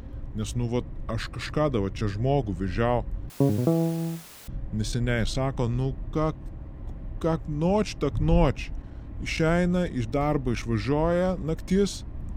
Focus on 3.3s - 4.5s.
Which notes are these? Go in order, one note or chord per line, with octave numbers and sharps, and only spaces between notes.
C#3
G#2
B2
E3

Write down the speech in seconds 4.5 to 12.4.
neseniai sako, nu, ką, ką noč, tak noč. Išeina iš darbo, išvažiuoja naktis,